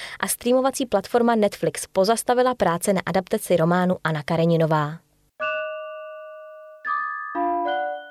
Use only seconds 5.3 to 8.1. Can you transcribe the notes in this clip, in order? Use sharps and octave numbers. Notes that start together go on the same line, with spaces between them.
D#5 D6 F#6 E7 F7
D6 D#6 G#6 A6
D4 F4 F5 B5
D5 F#5 F#6 G7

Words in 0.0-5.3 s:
a streamovací platforma Netflix pozastavila práce na adaptaci románu Anna Kareninová.